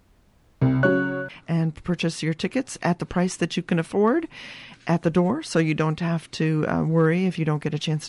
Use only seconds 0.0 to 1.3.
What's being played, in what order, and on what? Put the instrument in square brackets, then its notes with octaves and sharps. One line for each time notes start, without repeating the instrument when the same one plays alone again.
[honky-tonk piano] C2 [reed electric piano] C3
[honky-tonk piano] C#3 F#3 C#5 [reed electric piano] F#6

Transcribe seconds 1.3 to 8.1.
and purchase your tickets at the price that you can afford at the door, so you don't have to uh, worry if you don't get a chance